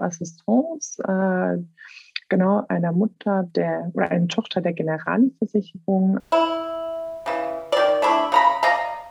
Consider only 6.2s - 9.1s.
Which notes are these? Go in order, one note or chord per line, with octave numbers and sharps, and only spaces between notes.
E4
C#3 E3
D#3 D5
A3 D4 E4
C#3 A#5 B5
D5 D#5 F5 A#5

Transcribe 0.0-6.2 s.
Assistance, äh, genau einer Mutter der oder einer Tochter der Generalversicherung